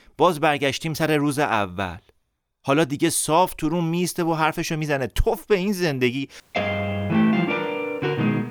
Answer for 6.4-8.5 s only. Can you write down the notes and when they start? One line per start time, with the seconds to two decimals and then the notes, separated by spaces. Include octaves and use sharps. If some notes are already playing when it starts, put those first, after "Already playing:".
6.56 G2 G#4 C5 D#5 F5
7.10 E3 A3 G4
7.33 E3 F3 G3 F4
7.47 D4 A#4 B4 D5 A#5
8.02 D3 F#4 A#4
8.17 B2 D#3 F#3 G#3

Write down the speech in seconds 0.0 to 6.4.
باز برگشتیم سر روز اول. حالا دیگه صاف تو روم میسته و حرفشو می‌زنه. توف به این زندگی.